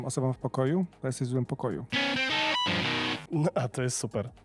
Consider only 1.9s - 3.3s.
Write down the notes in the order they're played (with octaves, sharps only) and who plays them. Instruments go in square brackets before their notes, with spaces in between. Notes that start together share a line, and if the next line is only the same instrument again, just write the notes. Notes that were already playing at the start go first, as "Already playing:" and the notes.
[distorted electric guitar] B3 C#4
C4
D#4 A4
C#5 B5
G2 F3
B2 D#3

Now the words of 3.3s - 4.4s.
No, a to jest super.